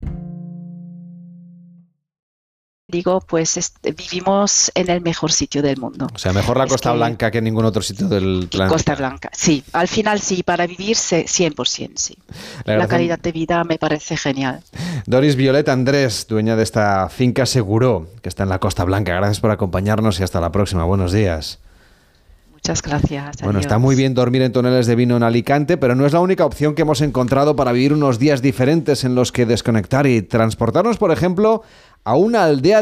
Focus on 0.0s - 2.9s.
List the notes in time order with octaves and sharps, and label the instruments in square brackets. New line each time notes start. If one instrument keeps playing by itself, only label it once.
[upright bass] D3 F3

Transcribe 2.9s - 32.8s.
digo, pues vivimos en el mejor sitio del mundo. O sea, mejor la Costa Blanca que ningún otro sitio del planeta. Costa Blanca, sí. Al final sí, para vivir 100%, sí. La, calidad de vida me parece genial. Doris Violeta Andrés, dueña de esta finca Seguro, que está en la Costa Blanca. Gracias por acompañarnos y hasta la próxima. Buenos días. Muchas gracias. Bueno, está muy bien dormir en toneles de vino en Alicante, pero no es la única opción que hemos encontrado para vivir unos días diferentes en los que desconectar y transportarnos, por ejemplo, a una aldea